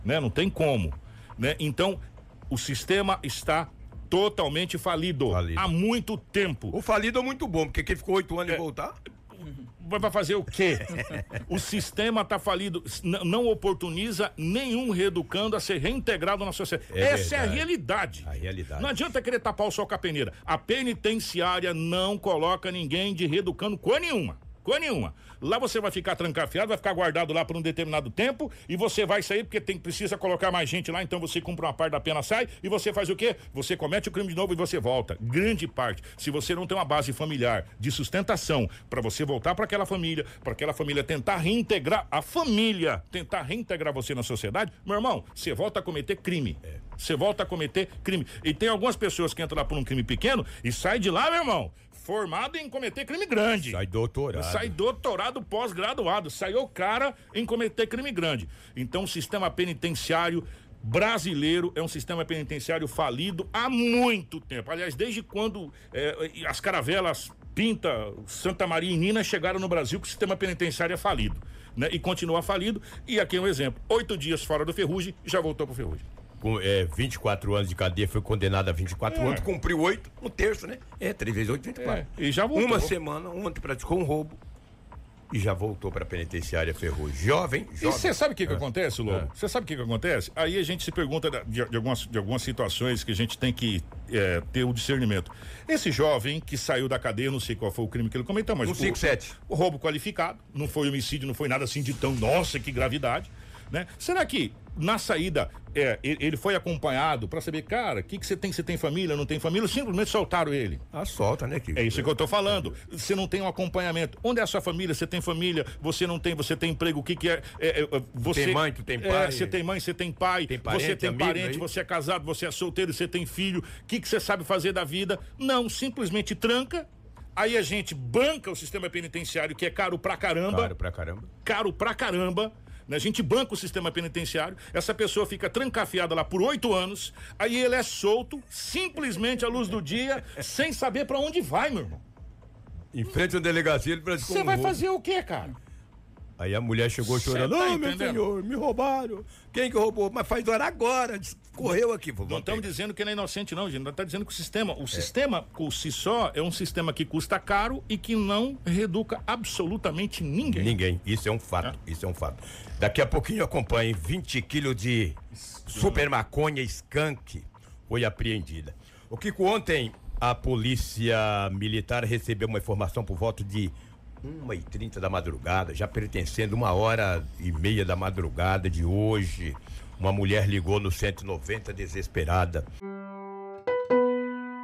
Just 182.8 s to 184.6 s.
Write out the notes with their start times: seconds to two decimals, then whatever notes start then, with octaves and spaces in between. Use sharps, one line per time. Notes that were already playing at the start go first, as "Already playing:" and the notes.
Already playing: G3
183.67 B4
183.90 B3 B4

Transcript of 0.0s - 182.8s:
Né? Não tem como. Né? Então, o sistema está totalmente falido, Falido. há muito tempo. O falido é muito bom, porque quem ficou oito anos É. e voltar. Vai fazer o quê? o sistema está falido, não oportuniza nenhum reeducando a ser reintegrado na sociedade. É Essa é a verdade. realidade. A realidade. Não adianta querer tapar o sol com a peneira. A penitenciária não coloca ninguém de reeducando coisa nenhuma. Coisa nenhuma. Lá você vai ficar trancafiado, vai ficar guardado lá por um determinado tempo e você vai sair porque tem, precisa colocar mais gente lá, então você cumpre uma parte da pena, sai e você faz o quê? Você comete o crime de novo e você volta. Grande parte. Se você não tem uma base familiar de sustentação para você voltar para aquela família, para aquela família tentar reintegrar a família, tentar reintegrar você na sociedade, meu irmão, você volta a cometer crime. Você volta a cometer crime. E tem algumas pessoas que entram lá por um crime pequeno e sai de lá, meu irmão, formado em cometer crime grande. Sai doutorado. Sai doutorado pós-graduado. Saiu o cara em cometer crime grande. Então o sistema penitenciário brasileiro é um sistema penitenciário falido há muito tempo. Aliás, desde quando eh, as caravelas Pinta, Santa Maria e Nina chegaram no Brasil que o sistema penitenciário é falido, né? E continua falido. E aqui é um exemplo: oito dias fora do Ferrugem, já voltou pro Ferrugem. Com é, 24 anos de cadeia, foi condenado a 24 É. anos, cumpriu 8, um terço, né? É, 3 vezes 8, 24. É, e já voltou. Uma semana, ontem praticou um roubo e já voltou pra penitenciária Ferrugem. Jovem, E jovem. você sabe o que, que acontece, Lobo? É. Você sabe o que, que acontece? Aí a gente se pergunta de, de algumas, de algumas situações que a gente tem que é, ter o discernimento. Esse jovem que saiu da cadeia, não sei qual foi o crime que ele cometeu, mas. Um o- 57. O roubo qualificado, não foi homicídio, não foi nada assim de tão, nossa, que gravidade, né? Será que na saída é, ele, foi acompanhado pra saber, cara, o que que você tem? Você tem família, não tem família? Simplesmente soltaram ele? Ah, solta, né, que É isso que eu tô falando. Você não tem um acompanhamento. Onde é a sua família? Você tem família? Você não tem? Você tem emprego? O que que é? é, é, você tem mãe, tu tem É, pai. você tem mãe, você tem pai. Tem parente, você tem amigo parente. Você é casado. Você é solteiro. Você tem filho. O que que você sabe fazer da vida? Não, simplesmente tranca. Aí a gente banca o sistema penitenciário que é caro pra caramba Claro, pra caramba. caro pra caramba. Né? A gente banca o sistema penitenciário, essa pessoa fica trancafiada lá por oito anos, aí ele é solto, simplesmente à luz do dia, sem saber pra onde vai, meu irmão. Em frente à delegacia, ele praticou Você um vai roubo. fazer o quê, cara? Aí a mulher chegou chorando, tá "Ah, meu senhor, me roubaram. Quem que roubou? Mas faz hora agora, correu aqui. Vou Não estamos dizendo que ele é inocente, não, gente. Nós estamos dizendo que o sistema, o sistema por si só é um sistema que custa caro e que não reeduca absolutamente ninguém. Ninguém, isso é um fato, isso é um fato. Daqui a pouquinho eu acompanho 20 quilos de super maconha skunk foi apreendida. O Kiko, ontem a polícia militar recebeu uma informação por volta de 1h30 da madrugada, já pertencendo uma hora e meia da madrugada de hoje. Uma mulher ligou no 190 desesperada,